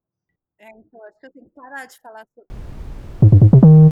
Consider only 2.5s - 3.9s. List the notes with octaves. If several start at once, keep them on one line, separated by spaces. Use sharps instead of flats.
G#2
G2
G#2
C3
D#3